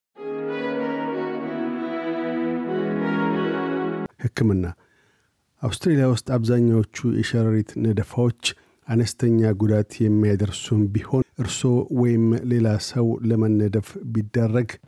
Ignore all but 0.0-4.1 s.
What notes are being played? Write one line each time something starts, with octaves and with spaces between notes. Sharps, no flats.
D#3 A#3 C#4 G#4
B4
A#4
F#4
E3 B3 E4
E4
E3 G#3 C#4 F#4
A#4
F#4